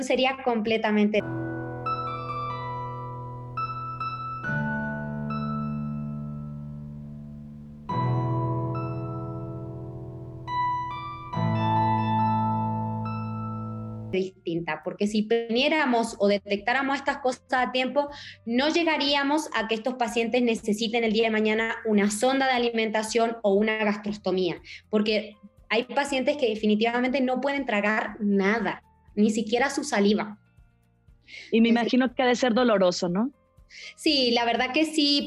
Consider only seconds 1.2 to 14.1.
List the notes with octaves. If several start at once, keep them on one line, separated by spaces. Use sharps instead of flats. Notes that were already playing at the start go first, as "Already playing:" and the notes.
Already playing: E1 E2 B2 F#6
E6
D6
D6
B5
E6
E6
D2 D3 A3 F#6
E6
F#1 E2 B2 B5
E6
B5
D6
A1 A2 E3 A3 B5
A5
B5
A5
E6
E6